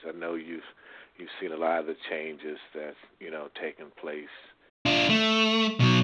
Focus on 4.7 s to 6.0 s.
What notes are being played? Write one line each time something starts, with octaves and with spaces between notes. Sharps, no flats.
D4 F4
A3
B2 F#3